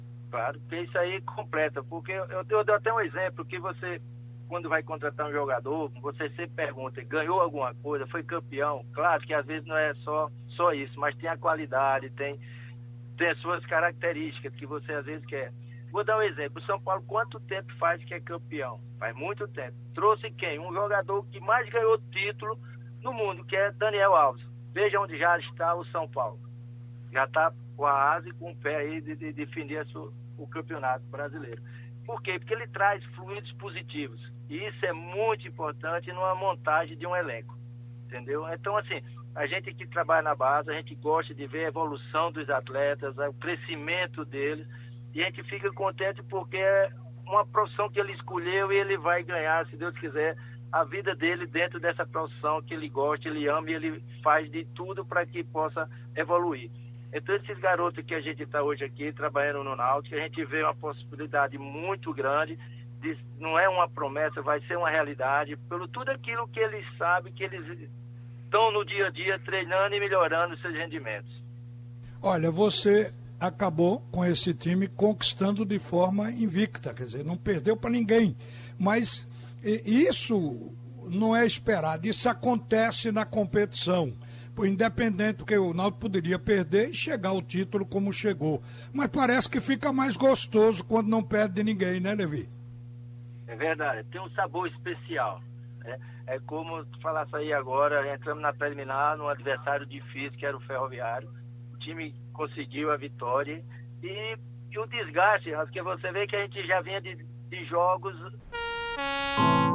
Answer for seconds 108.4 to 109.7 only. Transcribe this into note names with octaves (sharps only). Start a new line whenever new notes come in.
A#4
C#4
A2 C3 E3 A5 C6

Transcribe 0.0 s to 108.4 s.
Claro, porque isso aí completa. Porque eu, eu dou até um exemplo que você, quando vai contratar um jogador, você sempre pergunta, ganhou alguma coisa, foi campeão? Claro que às vezes não é só, só isso, mas tem a qualidade, tem, tem as suas características que você às vezes quer. Vou dar um exemplo. O São Paulo, quanto tempo faz que é campeão? Faz muito tempo. Trouxe quem? Um jogador que mais ganhou título no mundo, que é Daniel Alves. Veja onde já está o São Paulo. Já está com a asa e com o pé aí de, de sua, o campeonato brasileiro. Por quê? Porque ele traz fluidos positivos. E isso é muito importante numa montagem de um elenco. Entendeu? Então, assim, a gente que trabalha na base, a gente gosta de ver a evolução dos atletas, o crescimento deles e a gente fica contente porque é uma profissão que ele escolheu e ele vai ganhar, se Deus quiser, a vida dele dentro dessa profissão que ele gosta, ele ama e ele faz de tudo para que possa evoluir. Então, esses garotos que a gente está hoje aqui trabalhando no Náutico, a gente vê uma possibilidade muito grande, de, não é uma promessa, vai ser uma realidade, pelo tudo aquilo que eles sabem, que eles estão no dia a dia treinando e melhorando seus rendimentos. Olha, você acabou com esse time conquistando de forma invicta, quer dizer, não perdeu para ninguém. Mas isso não é esperado, isso acontece na competição. Independente, porque o Naldo poderia perder e chegar ao título como chegou. Mas parece que fica mais gostoso quando não perde de ninguém, né, Levi? É verdade, tem um sabor especial. Né? É como falasse aí agora, entramos na preliminar num adversário difícil, que era o Ferroviário. O time conseguiu a vitória. E, e o desgaste, porque você vê que a gente já vinha de, de jogos